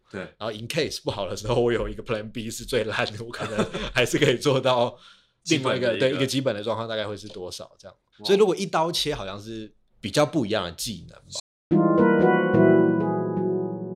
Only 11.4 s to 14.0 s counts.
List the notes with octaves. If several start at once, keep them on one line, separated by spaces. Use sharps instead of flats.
E3 G3 G#3 D#4 F4
G3 A#3 A#4 B4
F3 F#4 B4
A#2 E3 F#3 G3 E4 B4
G#4
F#3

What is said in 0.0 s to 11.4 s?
对，然后 in case 不好的时候，我有一个 plan B 是最烂的， 我可能还是可以做到 另外一个对一个基本的状况大概会是多少这样。所以如果一刀切，好像是比较不一样的技能吧。